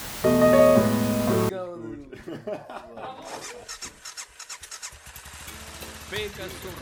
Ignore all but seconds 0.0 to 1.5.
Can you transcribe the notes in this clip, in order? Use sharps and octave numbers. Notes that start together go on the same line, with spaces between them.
E2 B2 A3 D#5
D#5
C#5
D#5
A2 G#3 B3
A2 F#3 A3